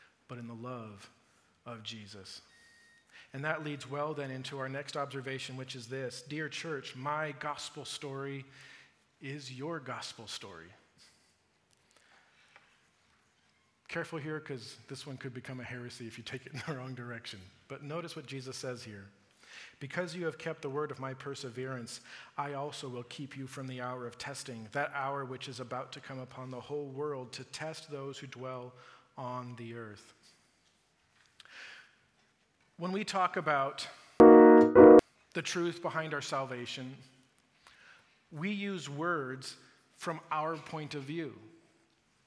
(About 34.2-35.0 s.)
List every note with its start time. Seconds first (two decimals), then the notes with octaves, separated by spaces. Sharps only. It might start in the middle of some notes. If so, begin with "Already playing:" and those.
Already playing: A#3 D#4 F#4 B4
34.75 A#3 D#4 F#4 B4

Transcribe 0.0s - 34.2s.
but in the love of Jesus. And that leads well then into our next observation, which is this Dear church, my gospel story is your gospel story. Careful here because this one could become a heresy if you take it in the wrong direction. But notice what Jesus says here. Because you have kept the word of my perseverance, I also will keep you from the hour of testing, that hour which is about to come upon the whole world to test those who dwell on the earth. When we talk about